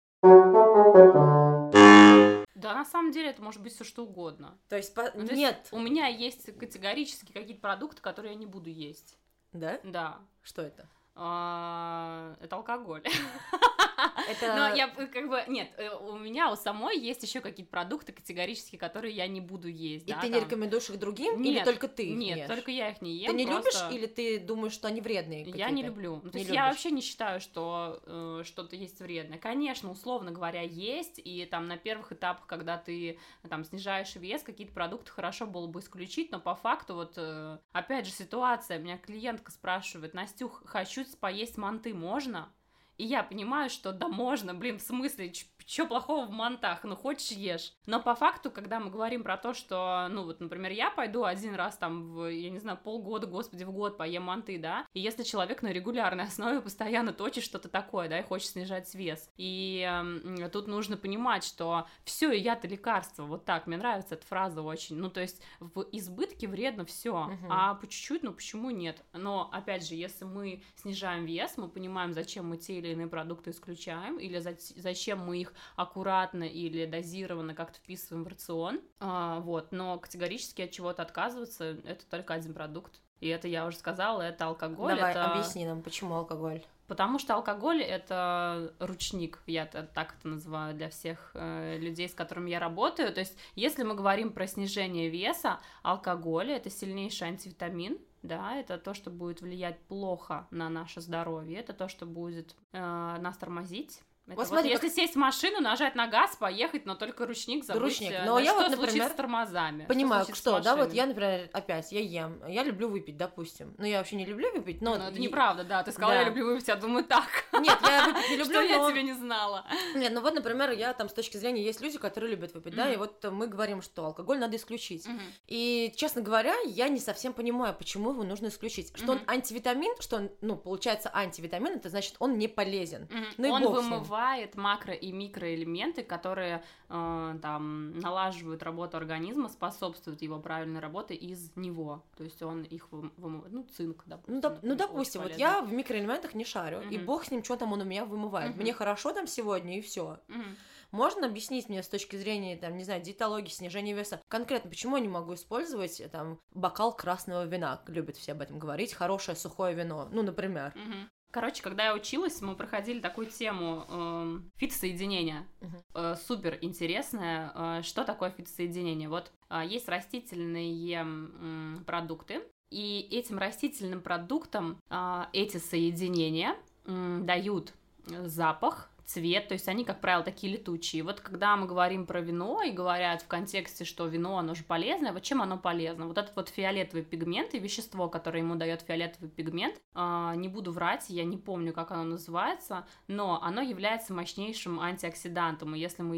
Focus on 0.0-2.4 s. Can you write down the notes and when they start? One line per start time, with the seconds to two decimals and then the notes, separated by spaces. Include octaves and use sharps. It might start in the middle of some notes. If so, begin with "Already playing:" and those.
0.24 F#3
0.54 A3
0.74 G#3
0.94 F#3
1.14 D3
1.74 G#2